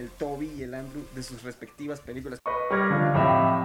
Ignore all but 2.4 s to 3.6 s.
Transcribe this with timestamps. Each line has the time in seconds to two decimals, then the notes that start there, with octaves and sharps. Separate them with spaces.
2.46 B4 D#5 C#6
2.70 G3 G4 C#6 F6 G#6 A#6
2.90 D3 F3 D4 F4
3.14 F2 A2 G4 D#5 E5